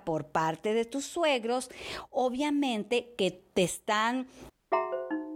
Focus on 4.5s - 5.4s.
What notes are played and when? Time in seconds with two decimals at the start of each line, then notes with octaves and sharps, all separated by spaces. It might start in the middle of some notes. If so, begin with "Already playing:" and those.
4.72 F#4 G#4 E5 F#5 A#5 C6
4.92 C5
5.11 D#4